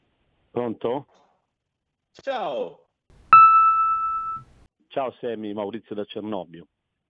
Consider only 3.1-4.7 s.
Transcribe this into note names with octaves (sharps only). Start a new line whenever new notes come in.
E6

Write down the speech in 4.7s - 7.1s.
Ciao Semi, Maurizio da Cernobbio.